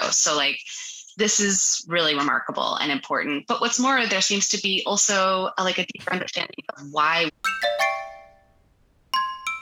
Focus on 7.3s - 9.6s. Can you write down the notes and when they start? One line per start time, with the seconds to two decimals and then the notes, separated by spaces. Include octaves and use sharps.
7.45 E6 G6 C#7 E7 F7
7.62 D5 F5 A6 B6
7.79 E5 G5 C#6 A6 C7 D7
9.14 C6 G#6
9.47 E6 D7